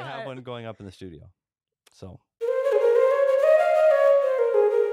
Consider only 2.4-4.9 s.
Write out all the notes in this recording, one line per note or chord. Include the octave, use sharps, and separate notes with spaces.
A#4
C5
C#5
G#4
A#4
C5
C#5
C#5
C#5
D#5
F5
D#5
C#5
C5
A#4
G#4
A#4